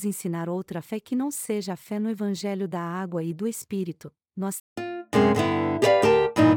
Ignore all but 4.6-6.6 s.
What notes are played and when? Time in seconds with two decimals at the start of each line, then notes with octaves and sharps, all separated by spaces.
4.77 F4
5.13 F#2 C3 G#3 C#4
5.35 G2 D3 B3 E4
5.82 G4 G#4 B4 C#5 D5 F5
6.02 D2 G4 A#4 A5
6.36 G2 A#2 E3 D#4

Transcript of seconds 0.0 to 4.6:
ensinar outra fé que não seja a fé no Evangelho da água e do Espírito, nós